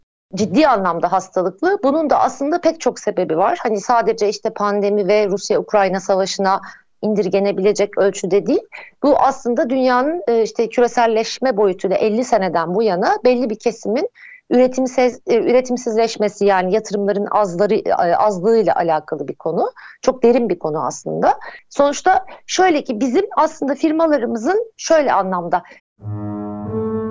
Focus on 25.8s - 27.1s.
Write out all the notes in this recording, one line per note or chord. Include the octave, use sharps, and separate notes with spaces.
G#2
A3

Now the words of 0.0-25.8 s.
ciddi anlamda hastalıklı. Bunun da aslında pek çok sebebi var. Hani sadece işte pandemi ve Rusya-Ukrayna savaşına indirgenebilecek ölçüde değil. Bu aslında dünyanın e, işte küreselleşme boyutuyla 50 seneden bu yana belli bir kesimin üretimsiz, e, üretimsizleşmesi yani yatırımların azları e, azlığıyla alakalı bir konu. Çok derin bir konu aslında. Sonuçta şöyle ki bizim aslında firmalarımızın şöyle anlamda